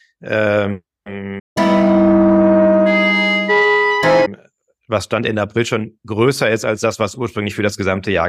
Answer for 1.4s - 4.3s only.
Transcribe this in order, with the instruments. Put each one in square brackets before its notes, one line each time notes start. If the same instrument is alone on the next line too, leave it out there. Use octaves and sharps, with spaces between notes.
[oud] G3 B3 E4 [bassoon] D#4
[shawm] G#4
[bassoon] G#4 [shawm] B5
[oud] E3 D#4 F4 [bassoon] C4 [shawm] G#5